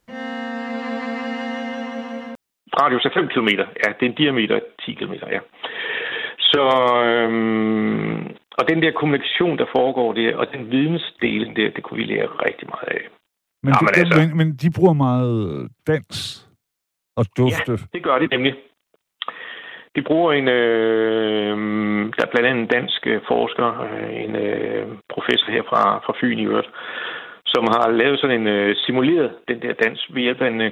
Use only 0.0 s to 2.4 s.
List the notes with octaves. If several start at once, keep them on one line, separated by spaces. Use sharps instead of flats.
A#3 C4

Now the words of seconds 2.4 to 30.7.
radius af 5 km. Ja, det er en diameter af 10 km, ja. Så, øhm, og den der kommunikation, der foregår der, og den vidensdelen der, det kunne vi lære rigtig meget af. Men, ja, men, altså, men, men de bruger meget dans og dufte. Ja, det gør de nemlig. De bruger en, øh, der er blandt andet en dansk øh, forsker, øh, en øh, professor her fra, fra Fyn i øvrigt, som har lavet sådan en øh, simuleret den der dans ved hjælp af en øh,